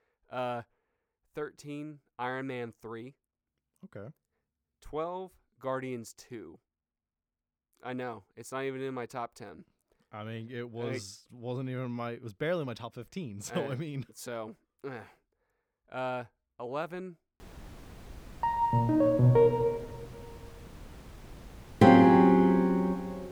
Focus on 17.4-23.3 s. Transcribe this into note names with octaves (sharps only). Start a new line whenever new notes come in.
A#5
A#2
D#4
C#5
B2
A#4
F#3 C4 C#4 F4 G4 G#4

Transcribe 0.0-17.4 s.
Uh, 13, Iron Man 3. Okay. 12 Guardians 2. I know. It's not even in my top 10. I mean, it was wasn't even my. It was barely my top fifteen. So Uh, I mean, So, eh. uh 11